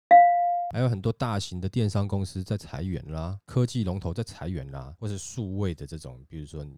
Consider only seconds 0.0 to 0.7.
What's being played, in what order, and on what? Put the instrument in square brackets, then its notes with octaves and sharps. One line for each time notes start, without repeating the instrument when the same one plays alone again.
[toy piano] F5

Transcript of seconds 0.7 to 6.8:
还有很多大型的电商公司在裁员啦，科技龙头在裁员啦，或是数位的这种，比如说。